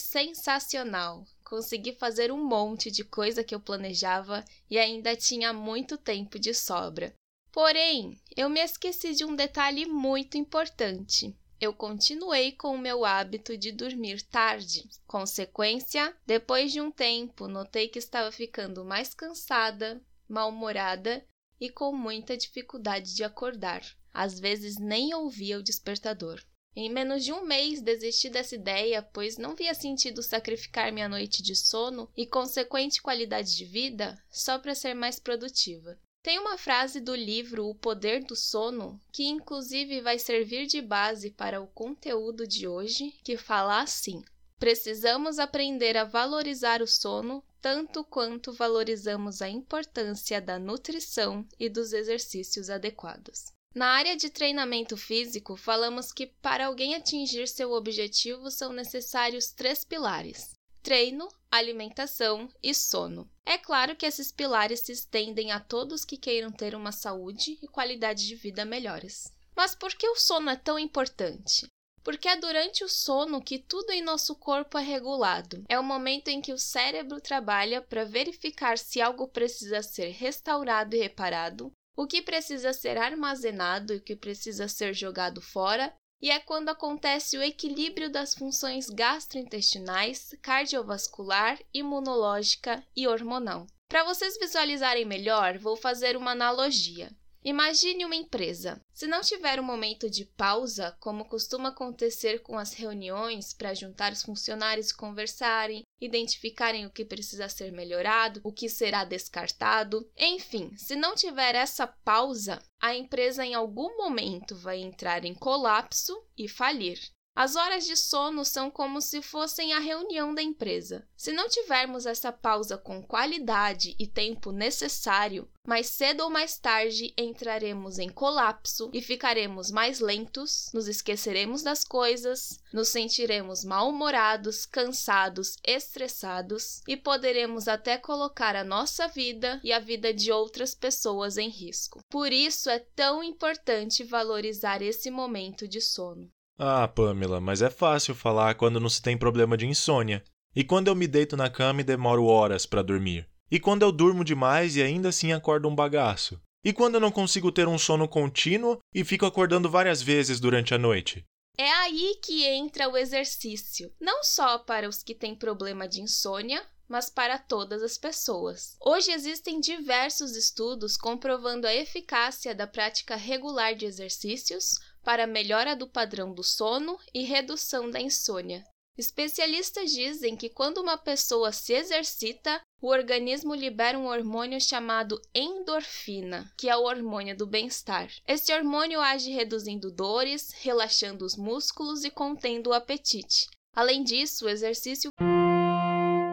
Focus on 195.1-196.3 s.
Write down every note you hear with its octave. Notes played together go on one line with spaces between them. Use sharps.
F3 F4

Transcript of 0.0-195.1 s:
sensacional. Consegui fazer um monte de coisa que eu planejava e ainda tinha muito tempo de sobra. Porém, eu me esqueci de um detalhe muito importante. Eu continuei com o meu hábito de dormir tarde. Consequência, depois de um tempo, notei que estava ficando mais cansada, mal-humorada e com muita dificuldade de acordar. Às vezes nem ouvia o despertador. Em menos de um mês desisti dessa ideia, pois não via sentido sacrificar minha noite de sono e consequente qualidade de vida só para ser mais produtiva. Tem uma frase do livro O Poder do Sono que, inclusive, vai servir de base para o conteúdo de hoje, que fala assim: Precisamos aprender a valorizar o sono tanto quanto valorizamos a importância da nutrição e dos exercícios adequados. Na área de treinamento físico, falamos que para alguém atingir seu objetivo são necessários três pilares: treino, alimentação e sono. É claro que esses pilares se estendem a todos que queiram ter uma saúde e qualidade de vida melhores. Mas por que o sono é tão importante? Porque é durante o sono que tudo em nosso corpo é regulado. É o momento em que o cérebro trabalha para verificar se algo precisa ser restaurado e reparado, o que precisa ser armazenado e o que precisa ser jogado fora, e é quando acontece o equilíbrio das funções gastrointestinais, cardiovascular, imunológica e hormonal. Para vocês visualizarem melhor, vou fazer uma analogia. Imagine uma empresa. Se não tiver um momento de pausa, como costuma acontecer com as reuniões para juntar os funcionários e conversarem, identificarem o que precisa ser melhorado, o que será descartado, enfim, se não tiver essa pausa, a empresa em algum momento vai entrar em colapso e falir. As horas de sono são como se fossem a reunião da empresa. Se não tivermos essa pausa com qualidade e tempo necessário, mais cedo ou mais tarde entraremos em colapso e ficaremos mais lentos, nos esqueceremos das coisas, nos sentiremos mal-humorados, cansados, estressados e poderemos até colocar a nossa vida e a vida de outras pessoas em risco. Por isso é tão importante valorizar esse momento de sono. Ah, Pamela, mas é fácil falar quando não se tem problema de insônia. E quando eu me deito na cama e demoro horas para dormir? E quando eu durmo demais e ainda assim acordo um bagaço? E quando eu não consigo ter um sono contínuo e fico acordando várias vezes durante a noite? É aí que entra o exercício, não só para os que têm problema de insônia, mas para todas as pessoas. Hoje existem diversos estudos comprovando a eficácia da prática regular de exercícios para melhora do padrão do sono e redução da insônia. Especialistas dizem que quando uma pessoa se exercita, o organismo libera um hormônio chamado endorfina, que é o hormônio do bem-estar. Esse hormônio age reduzindo dores, relaxando os músculos e contendo o apetite. Além disso, o exercício